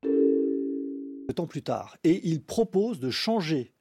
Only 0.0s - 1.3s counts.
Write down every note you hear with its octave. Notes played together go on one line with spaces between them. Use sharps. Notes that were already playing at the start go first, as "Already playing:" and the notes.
C#4 E4 G4 A4 A#4